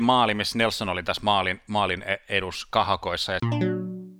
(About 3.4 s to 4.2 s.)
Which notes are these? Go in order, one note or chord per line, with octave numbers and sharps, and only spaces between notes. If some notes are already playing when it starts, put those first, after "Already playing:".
A#2
D4
F#3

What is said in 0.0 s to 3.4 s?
maali, missä Nelson oli tässä maalin, maalin e- edus kahakoissa, ja